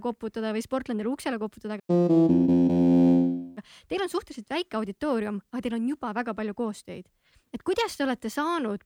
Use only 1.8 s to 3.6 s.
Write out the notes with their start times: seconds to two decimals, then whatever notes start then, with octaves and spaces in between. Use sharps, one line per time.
1.90 F3
2.09 E3
2.29 F2
2.48 F2
2.69 F2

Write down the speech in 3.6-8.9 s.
aga teil on suhteliselt väike auditoorium, aga teil on juba väga palju koostöid. et kuidas te olete saanud